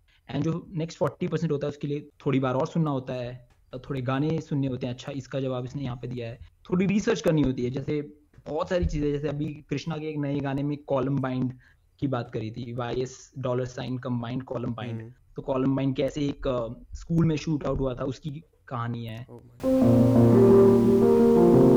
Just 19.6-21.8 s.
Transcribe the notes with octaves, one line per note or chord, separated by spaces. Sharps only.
C4
A#2
A#2
A#2
G3
G3
G3
G3
A#3
A#3
F3
C3